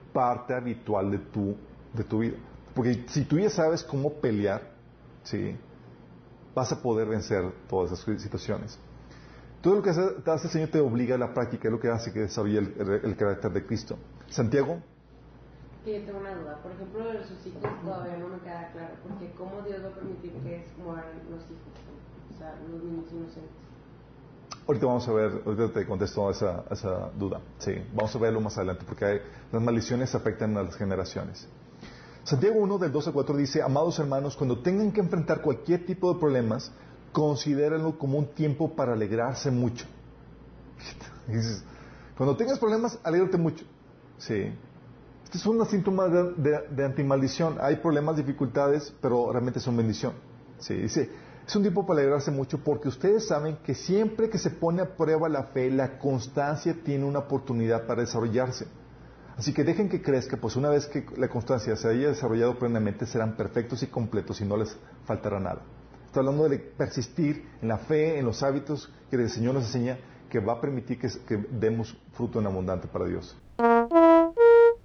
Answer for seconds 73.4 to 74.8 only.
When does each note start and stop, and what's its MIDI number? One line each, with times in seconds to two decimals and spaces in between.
73.59 73.81 58
73.92 74.25 64
74.38 74.68 70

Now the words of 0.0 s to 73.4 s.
parte habitual de tu, de tu vida. Porque si tú ya sabes cómo pelear, ¿sí? vas a poder vencer todas esas situaciones. Todo lo que hace, el Señor te obliga a la práctica, es lo que hace que desarrolle el, carácter de Cristo. Santiago. Sí, tengo una duda. Por ejemplo, de los hijos todavía no me queda claro, porque ¿cómo Dios va a permitir que como los hijos? O sea, los niños inocentes. Ahorita vamos a ver, ahorita te contesto esa, esa duda. Sí, vamos a verlo más adelante, porque las maldiciones afectan a las generaciones. Santiago 1 del 12 al 4 dice, amados hermanos, cuando tengan que enfrentar cualquier tipo de problemas, considérenlo como un tiempo para alegrarse mucho. cuando tengas problemas, alégrate mucho. Sí. Este es un síntoma de, de, antimaldición. Hay problemas, dificultades, pero realmente son bendición. Sí, dice, es un tiempo para alegrarse mucho porque ustedes saben que siempre que se pone a prueba la fe, la constancia tiene una oportunidad para desarrollarse. Así que dejen que crezca, pues una vez que la constancia se haya desarrollado plenamente, serán perfectos y completos y no les faltará nada. Está hablando de persistir en la fe, en los hábitos que el Señor nos enseña, que va a permitir que, demos fruto en abundante para Dios.